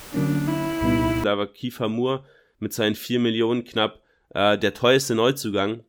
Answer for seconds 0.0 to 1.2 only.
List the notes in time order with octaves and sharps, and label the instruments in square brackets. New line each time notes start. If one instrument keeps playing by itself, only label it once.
[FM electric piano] D3 F#3 A#3 C#4 [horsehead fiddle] D4
[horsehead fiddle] E4
[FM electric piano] C2 A#2 G3 B3 D#4